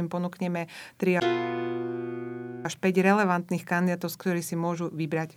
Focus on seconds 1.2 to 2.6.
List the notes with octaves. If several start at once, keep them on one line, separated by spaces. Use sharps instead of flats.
B2 F4 A4 B4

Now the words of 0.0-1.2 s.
im ponúkneme 3